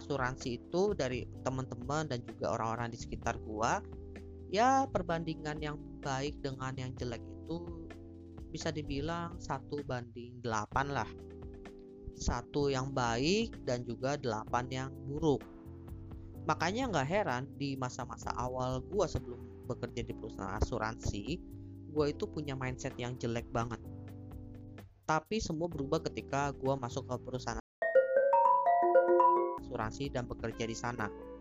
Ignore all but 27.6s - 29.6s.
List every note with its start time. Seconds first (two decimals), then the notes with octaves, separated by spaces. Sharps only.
27.82 E5
27.95 C5
28.16 C#5
28.33 A#5
28.45 B5
28.66 F5
28.82 F4
28.95 C5
29.08 F4
29.20 B5
29.36 G4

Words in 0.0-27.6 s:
asuransi itu dari teman-teman dan juga orang-orang di sekitar gue, ya perbandingan yang baik dengan yang jelek itu bisa dibilang satu banding 8 lah satu yang baik dan juga delapan yang buruk. Makanya nggak heran di masa-masa awal gue sebelum bekerja di perusahaan asuransi, gue itu punya mindset yang jelek banget. Tapi semua berubah ketika gue masuk ke perusahaan